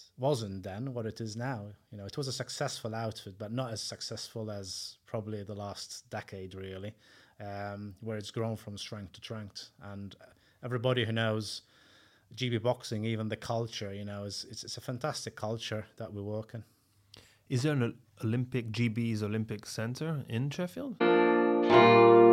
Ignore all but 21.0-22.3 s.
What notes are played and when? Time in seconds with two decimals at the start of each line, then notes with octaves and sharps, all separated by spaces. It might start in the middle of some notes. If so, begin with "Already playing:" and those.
Already playing: F3 A#3 D4
21.70 A#2 G3 A#3 F4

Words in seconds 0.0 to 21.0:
wasn't then what it is now. You know, it was a successful outfit, but not as successful as probably the last decade, really, um, where it's grown from strength to strength. And everybody who knows GB Boxing, even the culture, you know, is it's, it's a fantastic culture that we work in. Is there an Olympic GB's Olympic Center in Sheffield?